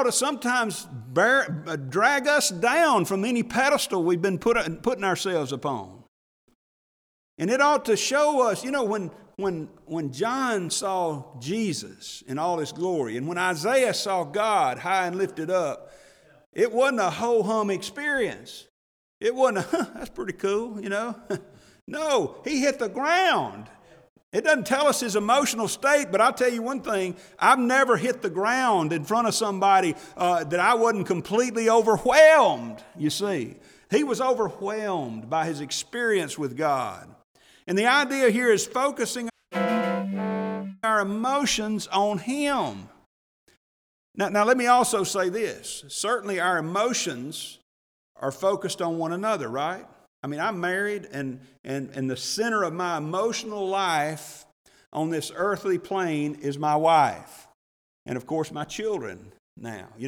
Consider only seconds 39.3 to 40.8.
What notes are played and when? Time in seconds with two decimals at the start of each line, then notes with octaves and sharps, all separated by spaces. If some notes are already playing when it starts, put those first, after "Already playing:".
39.53 F3 G3 C4 E4 B4 F5
39.67 A3
39.82 G3
40.12 G2 D3 A3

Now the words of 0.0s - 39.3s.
to sometimes bear, drag us down from any pedestal we've been put, putting ourselves upon. And it ought to show us, you know, when, when, when John saw Jesus in all his glory, and when Isaiah saw God high and lifted up, it wasn't a ho hum experience. It wasn't, a, that's pretty cool, you know. no, he hit the ground. It doesn't tell us his emotional state, but I'll tell you one thing I've never hit the ground in front of somebody uh, that I wasn't completely overwhelmed, you see. He was overwhelmed by his experience with God. And the idea here is focusing